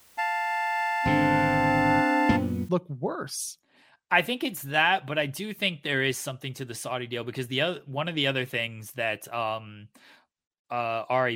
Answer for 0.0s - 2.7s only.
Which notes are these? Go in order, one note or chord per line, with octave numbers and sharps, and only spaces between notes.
F5 A5
G#1 B2 D3 C4 D4
F#2 A#2 B3